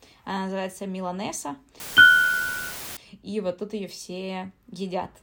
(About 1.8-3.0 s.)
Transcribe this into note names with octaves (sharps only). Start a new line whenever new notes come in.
F6 F#6 G7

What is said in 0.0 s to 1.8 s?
Она называется миланеса,